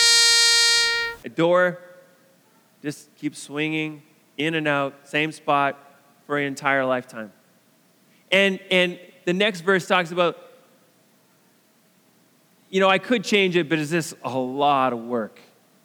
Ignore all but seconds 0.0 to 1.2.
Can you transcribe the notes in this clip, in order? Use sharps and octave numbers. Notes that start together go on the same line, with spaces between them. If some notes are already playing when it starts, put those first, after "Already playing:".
Already playing: A#4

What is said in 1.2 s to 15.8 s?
A door just keeps swinging in and out, same spot for an entire lifetime. And, and the next verse talks about, you know, I could change it, but is this a lot of work?